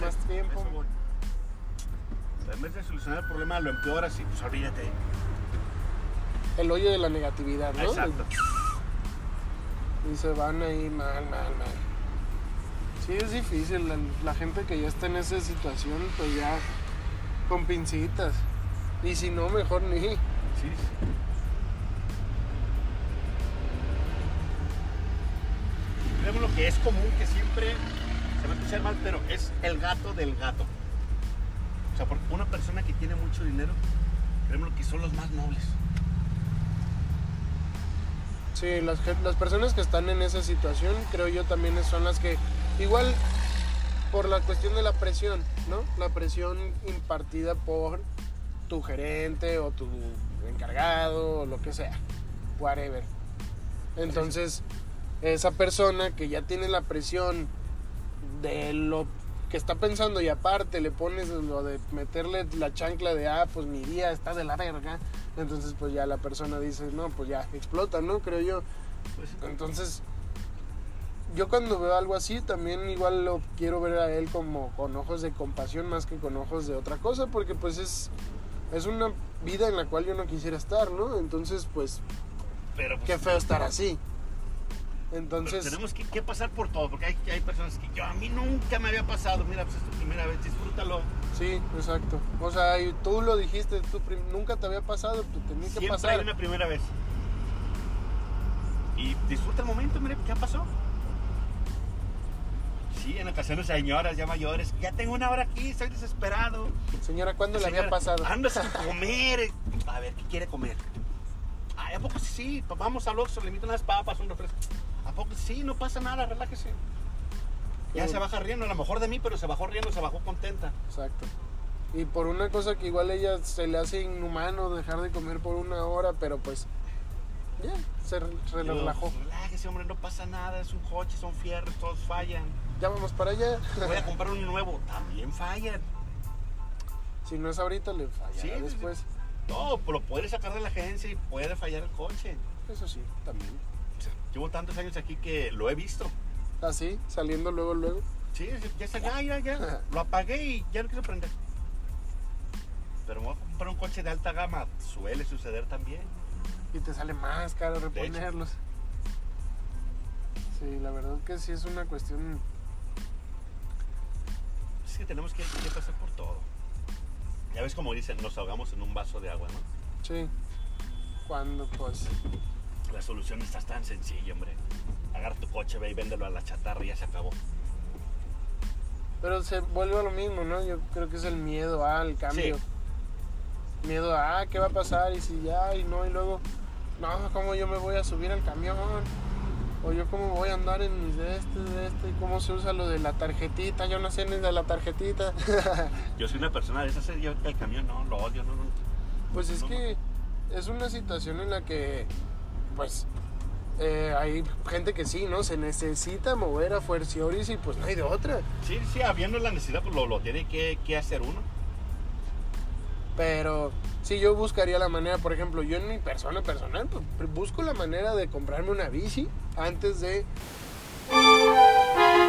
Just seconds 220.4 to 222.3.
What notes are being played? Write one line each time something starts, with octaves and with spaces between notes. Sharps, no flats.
C4 A4 D6
B4 G5
F4 G#4 B5